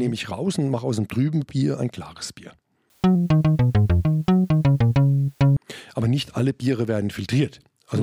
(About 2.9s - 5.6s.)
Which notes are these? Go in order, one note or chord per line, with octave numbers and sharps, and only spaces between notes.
F#3
F3
D#3
D#3
B2
G#2
F2
D#3
F#3
D#3
C#3
A#2
C#3
C#3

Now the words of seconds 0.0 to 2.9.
nehme ich raus und mache aus einem trüben Bier ein klares Bier.